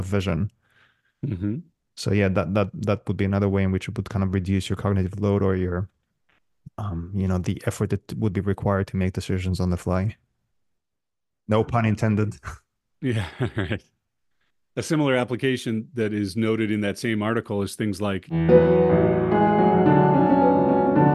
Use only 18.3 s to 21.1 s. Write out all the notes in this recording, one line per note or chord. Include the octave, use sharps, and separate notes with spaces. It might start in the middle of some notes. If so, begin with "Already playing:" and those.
Already playing: E2
F#3 B3 B4
A1
E3 G#3 G#4
F#3 F#4
B1
D3 D4
F#3 C#4
D4
C#4
B3
C#2
C#4
C#4
D3 F#3 D4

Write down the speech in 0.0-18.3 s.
vision. Mm-hmm. so yeah that that that would be another way in which it would kind of reduce your cognitive load or your um, you know the effort that would be required to make decisions on the fly no pun intended. Yeah, right. A similar application that is noted in that same article is things like